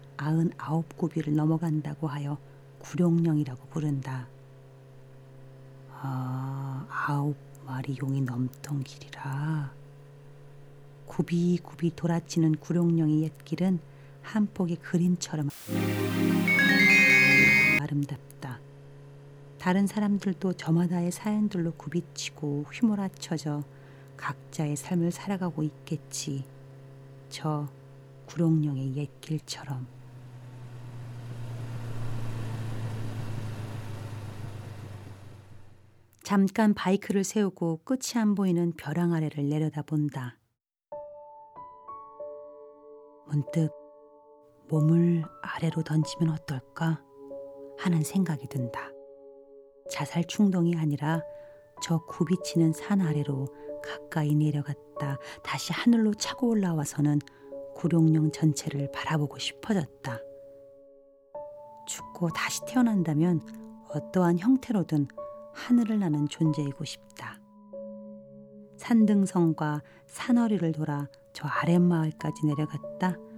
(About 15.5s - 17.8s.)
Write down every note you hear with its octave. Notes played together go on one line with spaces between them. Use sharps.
G#2 F3 C4 D#4 G4
C#3 G3 C#4 G4 C5 C#7
G#6
A#6
C7
D#7
C#7
F2 D#3 G#3 D#4 C7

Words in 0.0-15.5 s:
아흔 아홉 구비를 넘어간다고 하여 구룡령이라고 부른다. 아, 아홉 마리 용이 넘던 길이라. 구비구비 돌아치는 구룡령의 옛길은 한 폭의 그림처럼